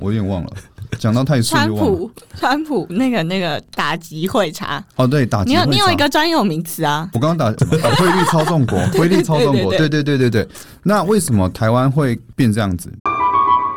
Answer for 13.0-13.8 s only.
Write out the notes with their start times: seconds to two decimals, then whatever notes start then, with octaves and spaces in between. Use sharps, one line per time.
13.06 D6
13.20 B5
13.33 C#6
13.47 B5